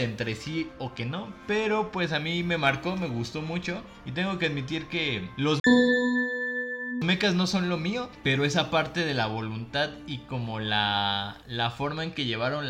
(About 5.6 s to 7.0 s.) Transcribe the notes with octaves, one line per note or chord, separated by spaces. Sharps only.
B3 A6